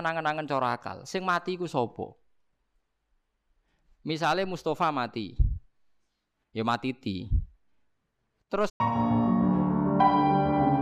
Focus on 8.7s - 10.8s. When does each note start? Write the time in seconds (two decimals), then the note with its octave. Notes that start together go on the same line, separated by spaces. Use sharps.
8.80 A#2 A#5 C#6
8.95 A#1
9.10 A#1
9.25 F#3
9.40 D2
9.55 D2
9.70 D2
9.85 G3
10.00 D2 G5 B5
10.15 D3
10.30 G3
10.45 D2
10.60 C#3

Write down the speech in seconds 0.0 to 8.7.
nangen-nangen cara akal. Sing mati iku sapa? Misale Mustafa mati. Ya mati ti. Terus